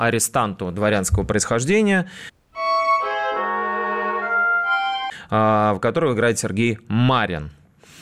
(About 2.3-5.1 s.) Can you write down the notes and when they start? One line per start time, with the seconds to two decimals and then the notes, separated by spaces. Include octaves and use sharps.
2.55 E5 C#6
3.02 G#4 C5 E5
3.36 G#3 F#4 A#4
4.21 F5
4.65 G5 C6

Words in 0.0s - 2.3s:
арестанту дворянского происхождения,